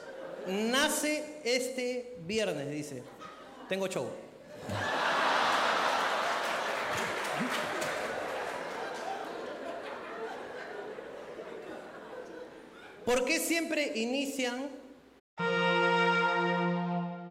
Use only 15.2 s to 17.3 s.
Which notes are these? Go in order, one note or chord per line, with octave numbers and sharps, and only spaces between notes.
F3 A#4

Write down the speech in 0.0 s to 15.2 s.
Nace este viernes, dice. Tengo show. ¿Por qué siempre inician